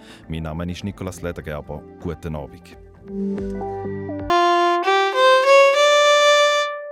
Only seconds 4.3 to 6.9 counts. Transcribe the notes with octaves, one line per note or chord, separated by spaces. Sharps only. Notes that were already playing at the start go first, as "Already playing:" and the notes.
Already playing: F4
G4
C5
C#5
D5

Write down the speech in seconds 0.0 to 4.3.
Mein Name ist Nikolaus Ledergerber. Guten Abend.